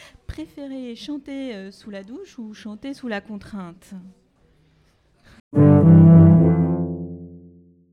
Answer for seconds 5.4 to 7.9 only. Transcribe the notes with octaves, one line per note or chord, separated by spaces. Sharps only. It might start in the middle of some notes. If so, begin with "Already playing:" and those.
G2 D3
G2 E3
G2
F2